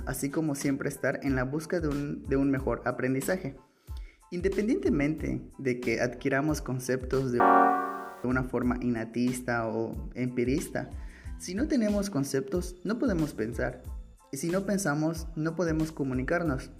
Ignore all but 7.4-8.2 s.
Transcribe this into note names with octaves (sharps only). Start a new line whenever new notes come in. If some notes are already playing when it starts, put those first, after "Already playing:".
Already playing: G3 A#3 C#4 F#4